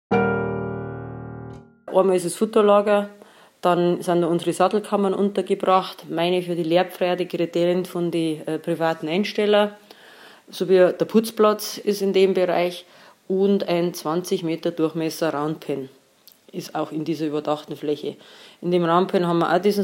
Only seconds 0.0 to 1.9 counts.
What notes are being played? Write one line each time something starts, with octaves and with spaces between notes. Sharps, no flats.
D#1 G3 A#4 F#5 F6 D7